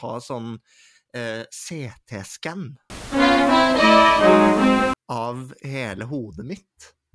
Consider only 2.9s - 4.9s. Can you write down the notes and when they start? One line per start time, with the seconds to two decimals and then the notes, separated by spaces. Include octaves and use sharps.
3.15 B3 C#4 F4
3.46 C4 E4
3.77 A3 E4 D5 D#5
4.19 F#3 G#3 D#4
4.58 C4